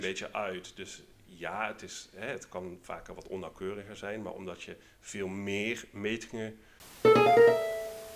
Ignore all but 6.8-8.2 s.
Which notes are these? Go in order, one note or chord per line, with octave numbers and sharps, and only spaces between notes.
A4
G#4
F5
A#4
E5